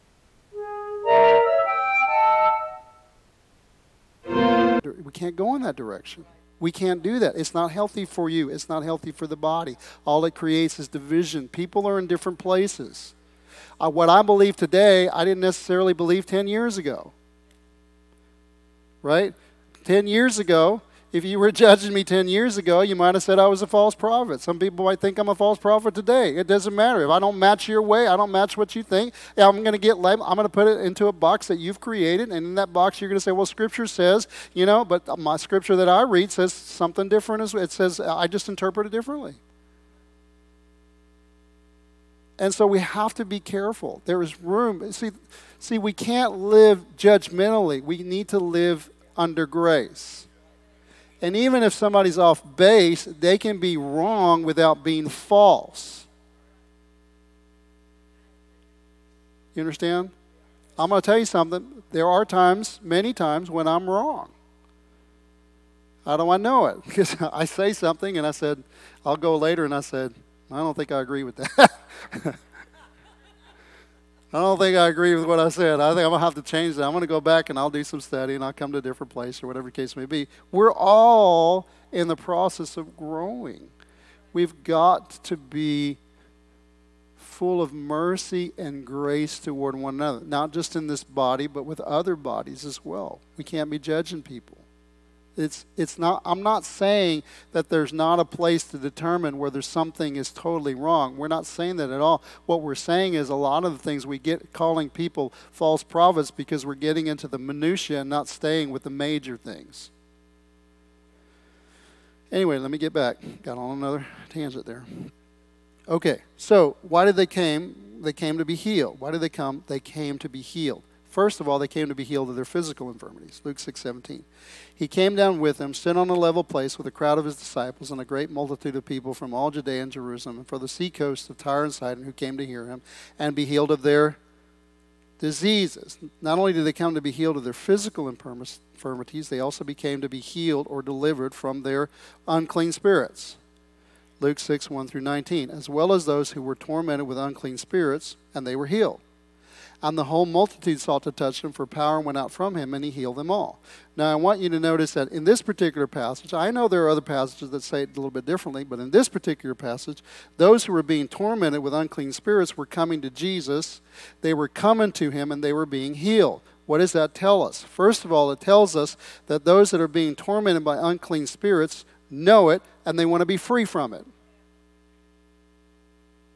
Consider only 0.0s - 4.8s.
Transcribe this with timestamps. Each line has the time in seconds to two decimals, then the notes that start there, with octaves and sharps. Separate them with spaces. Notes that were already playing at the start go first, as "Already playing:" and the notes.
0.53 G#4
1.04 A#4 D5 E5 A#5
1.44 C#5 E5 E6
1.66 G5 E6
2.06 D#5 F#5 A5 E6
4.28 A#3 B3 F4 C5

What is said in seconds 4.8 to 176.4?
We can't go in that direction. We can't do that. It's not healthy for you. It's not healthy for the body. All it creates is division. People are in different places. Uh, what I believe today, I didn't necessarily believe 10 years ago. Right? 10 years ago, if you were judging me 10 years ago, you might have said I was a false prophet. Some people might think I'm a false prophet today. It doesn't matter. If I don't match your way, I don't match what you think, I'm going to get I'm going to put it into a box that you've created. And in that box, you're going to say, well, Scripture says, you know, but my Scripture that I read says something different. It says, I just interpret it differently. And so we have to be careful. There is room. See, see, we can't live judgmentally. We need to live under grace. And even if somebody's off base, they can be wrong without being false. You understand? I'm going to tell you something. There are times, many times, when I'm wrong. How do I know it? Because I say something and I said, I'll go later, and I said, I don't think I agree with that. I don't think I agree with what I said. I think I'm going to have to change that. I'm going to go back and I'll do some study and I'll come to a different place or whatever the case may be. We're all in the process of growing. We've got to be full of mercy and grace toward one another, not just in this body, but with other bodies as well. We can't be judging people. It's, it's not, I'm not saying that there's not a place to determine whether something is totally wrong. We're not saying that at all. What we're saying is a lot of the things we get calling people false prophets because we're getting into the minutiae and not staying with the major things. Anyway, let me get back. Got on another tangent there. Okay, so why did they came? They came to be healed. Why did they come? They came to be healed. First of all, they came to be healed of their physical infirmities. Luke 6:17. He came down with them, stood on a level place with a crowd of his disciples and a great multitude of people from all Judea and Jerusalem and from the seacoast of Tyre and Sidon who came to hear him and be healed of their diseases. Not only did they come to be healed of their physical infirmities, they also became to be healed or delivered from their unclean spirits. Luke 6, 1 through 19, as well as those who were tormented with unclean spirits, and they were healed. And the whole multitude sought to touch him, for power went out from him, and he healed them all. Now, I want you to notice that in this particular passage, I know there are other passages that say it a little bit differently, but in this particular passage, those who were being tormented with unclean spirits were coming to Jesus. They were coming to him, and they were being healed. What does that tell us? First of all, it tells us that those that are being tormented by unclean spirits know it, and they want to be free from it.